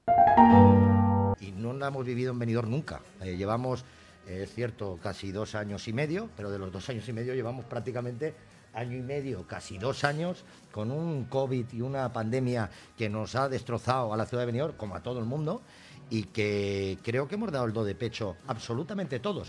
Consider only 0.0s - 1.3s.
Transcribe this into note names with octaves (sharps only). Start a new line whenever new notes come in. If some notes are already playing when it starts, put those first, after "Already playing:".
F5
G5
G#5
A#3 G5 A#5
G2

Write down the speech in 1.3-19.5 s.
no la hemos vivido en Benidorm nunca. Eh, llevamos es cierto, casi dos años y medio, pero de los dos años y medio llevamos prácticamente año y medio, casi dos años, con un COVID y una pandemia que nos ha destrozado a la ciudad de Benidorm, como a todo el mundo, y que creo que hemos dado el do de pecho absolutamente todos.